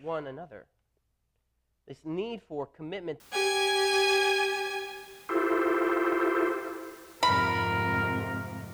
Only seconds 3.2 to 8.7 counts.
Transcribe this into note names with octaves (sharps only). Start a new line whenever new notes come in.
G4 G#5 G#6
E4 F4 G4 A4 C5
F2 G#2 C3 A#4 B5